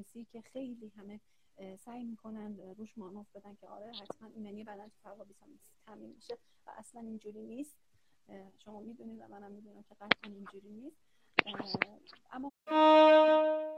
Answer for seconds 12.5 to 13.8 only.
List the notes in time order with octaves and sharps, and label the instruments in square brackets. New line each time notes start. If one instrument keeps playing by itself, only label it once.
[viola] D#4